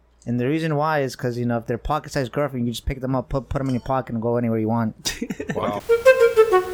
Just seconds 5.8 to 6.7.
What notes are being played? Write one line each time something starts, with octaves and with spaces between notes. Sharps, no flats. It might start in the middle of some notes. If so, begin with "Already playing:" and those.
A#4
C5
A#4
A4
F#4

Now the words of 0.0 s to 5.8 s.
And the reason why is because, you know, if they're pocket sized girlfriend, you just pick them up, put, put them in your pocket, and go anywhere you want. Wow.